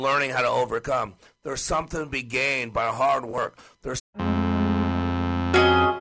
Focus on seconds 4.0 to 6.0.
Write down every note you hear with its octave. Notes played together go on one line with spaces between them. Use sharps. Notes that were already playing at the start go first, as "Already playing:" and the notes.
F2 G#3 A3
C#4 F#4 G#4 D#5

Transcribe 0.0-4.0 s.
learning how to overcome. There's something to be gained by hard work. There's